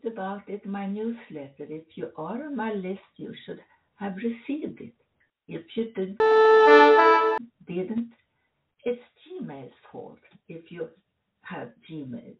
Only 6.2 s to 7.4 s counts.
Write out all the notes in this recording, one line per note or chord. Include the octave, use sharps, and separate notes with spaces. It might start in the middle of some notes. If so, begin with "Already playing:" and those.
Already playing: A4
D4
E4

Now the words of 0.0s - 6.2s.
about it in my newsletter. If you are on my list, you should have received it. If you